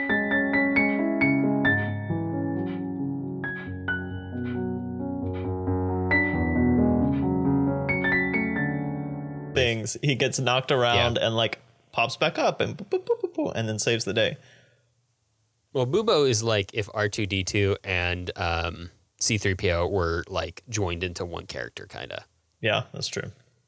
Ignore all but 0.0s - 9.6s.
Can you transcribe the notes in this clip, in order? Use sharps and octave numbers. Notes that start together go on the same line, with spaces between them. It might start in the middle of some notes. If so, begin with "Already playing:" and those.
Already playing: C#4 B6
G#3 A6
C#4 A6
C#4 B6
G#3 C#7
E4
C#3 C#7
G#3
G#2 A6
G#2
E3
C#4
F#3
C#4
C#3
F#3
F#3 G#6
F#2
F#3 F#6
F#2
B2
F#3
F#3
C#4
F#2
F#2
F#2
F#3
D4 B6
E2
B2
G#3
C#3
F#3
C#3
C#4
F#3 C#7
A6
F#3 B6
A3 C#7
D3 A6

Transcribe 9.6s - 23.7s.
things. He gets knocked around and like pops back up and boop, boop, boop, and then saves the day. well, Bubo is like if R2D2 and um, C3PO were like joined into one character, kind of. Yeah, that's true.